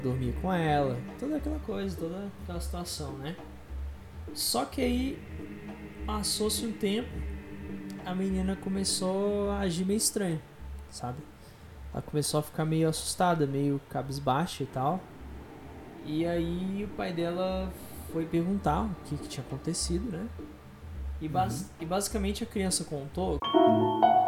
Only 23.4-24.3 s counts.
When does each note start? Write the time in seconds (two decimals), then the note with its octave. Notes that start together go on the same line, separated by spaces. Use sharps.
23.42 C#6 G7
23.54 D#4 E4 F#4 F5 A#5
23.66 A2
23.81 A5
24.03 F#5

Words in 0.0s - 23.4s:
dormia com ela, toda aquela coisa, toda aquela situação, né? Só que aí passou-se um tempo, a menina começou a agir meio estranho, sabe? Ela começou a ficar meio assustada, meio cabisbaixa e tal. E aí o pai dela foi perguntar o que, que tinha acontecido, né? E, bas e basicamente a criança contou,